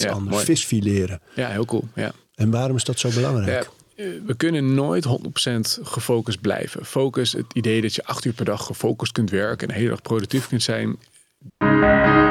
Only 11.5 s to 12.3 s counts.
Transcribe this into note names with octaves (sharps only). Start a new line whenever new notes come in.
C#3 G#3 D#4
C#2
C#3 G#3 D#4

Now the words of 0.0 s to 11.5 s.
Ja, anders. mooi. Visfileren. Ja, heel cool. Ja. En waarom is dat zo belangrijk? Ja, eh, we kunnen nooit 100% gefocust blijven. Focus, het idee dat je acht uur per dag gefocust kunt werken en de hele dag productief kunt zijn,